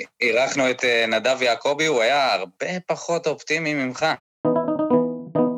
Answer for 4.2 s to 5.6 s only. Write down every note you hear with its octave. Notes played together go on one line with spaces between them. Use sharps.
E3 B3 D#4
E4
D#4
D#4
E3 B3
E3 B3 D#4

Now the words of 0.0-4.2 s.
אירחנו את אה, נדב יעקבי, הוא היה הרבה פחות אופטימי ממך.